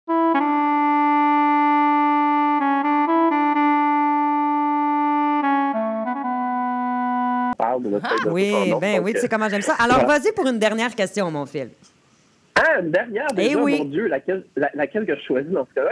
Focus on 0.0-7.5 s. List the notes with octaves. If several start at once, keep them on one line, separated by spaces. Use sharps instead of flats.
E4
C#4
D4
C#4
D4
E4
D4
D4
C#4
A3
B3
C#4
B3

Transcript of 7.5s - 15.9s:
parle de notre feuille de Oui, route. ben donc, oui, tu sais euh, comment j'aime ça. Alors, voilà. vas-y pour une dernière question, mon fil. Ah, une dernière, Eh déjà, oui. mon Dieu, laquelle, la- laquelle que je choisis dans ce cas-là?